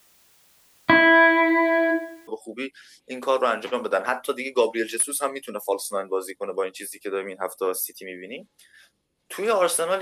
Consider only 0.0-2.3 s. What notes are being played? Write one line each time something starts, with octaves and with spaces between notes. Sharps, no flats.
E4